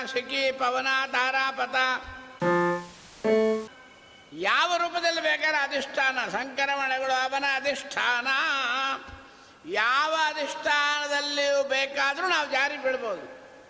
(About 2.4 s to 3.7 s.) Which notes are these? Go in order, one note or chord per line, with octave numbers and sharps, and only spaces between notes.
F3
A3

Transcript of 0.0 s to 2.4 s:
ಶಿಖಿ ಪವನ ತಾರಾಪಥ